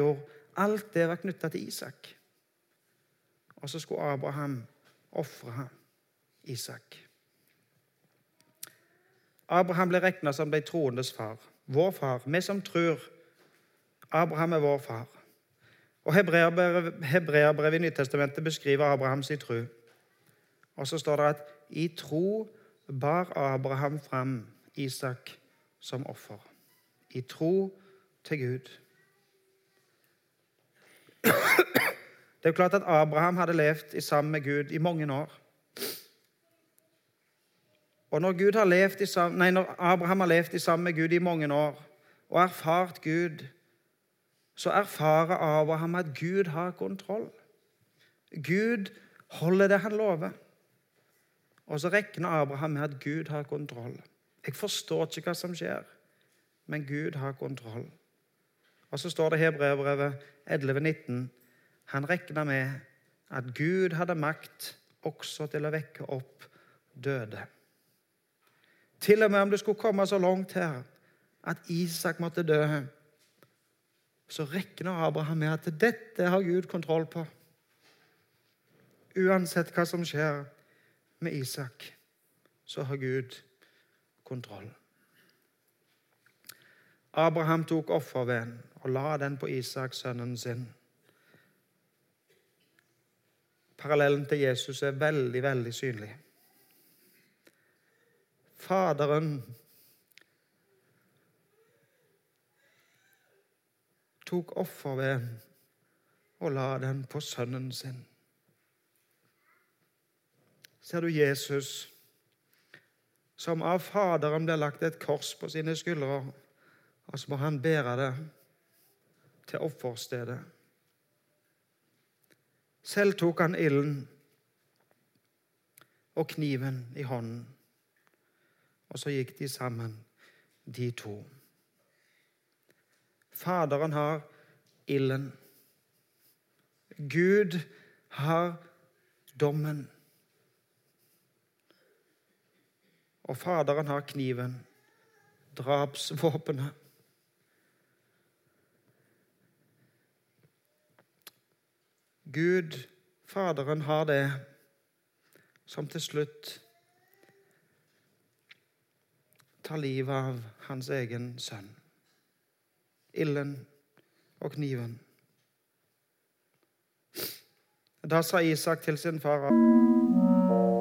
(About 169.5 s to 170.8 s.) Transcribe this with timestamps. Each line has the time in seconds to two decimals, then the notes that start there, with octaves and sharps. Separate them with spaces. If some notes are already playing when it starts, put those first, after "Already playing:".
Already playing: A#3 E4
169.60 B3
170.04 F#3
170.47 A#2